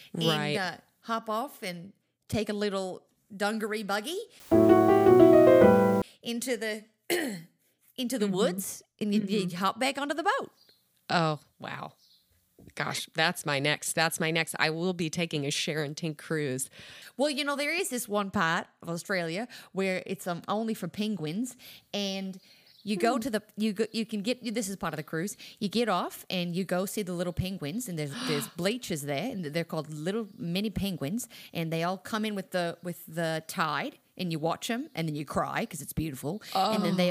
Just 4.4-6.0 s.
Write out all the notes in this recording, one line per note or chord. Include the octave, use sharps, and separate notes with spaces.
A2 F#3 E4
F#4
G4
B2 F#3 F#4
E4
D#5
C5
A2 G3 B4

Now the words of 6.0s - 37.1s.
into the into Mm-hmm. the woods and you, you hop back onto the boat. oh wow, gosh, that's my next. That's my next. I will be taking a Sharon Tink cruise. Well, you know there is this one part of Australia where it's um, only for penguins and. You go Hmm. to the you go you can get this is part of the cruise. You get off and you go see the little penguins and there's there's bleachers there and they're called little mini penguins and they all come in with the with the tide and you watch them and then you cry because it's beautiful and then they